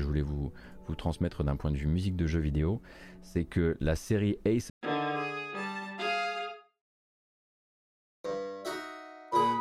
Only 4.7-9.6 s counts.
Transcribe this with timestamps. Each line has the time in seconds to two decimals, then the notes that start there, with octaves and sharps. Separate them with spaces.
4.82 D3 D#3
5.13 G#4
5.53 G3 A5
5.98 G#4 F5
8.25 G2
8.65 D#4 F#4 E5
9.33 A#2 G#4 B5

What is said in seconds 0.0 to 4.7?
voulais vous, transmettre d'un point de vue musique de jeux vidéo, c'est que la série Ace